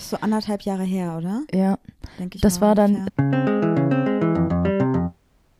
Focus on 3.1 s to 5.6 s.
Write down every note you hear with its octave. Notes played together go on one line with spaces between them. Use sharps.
C#3
C4
G#3
E3
C#3
C4
G#3
E3
F2
F2
G3
C3
F2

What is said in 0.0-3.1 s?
So anderthalb Jahre her, oder? Ja, Denke ich das war dann, ungefähr.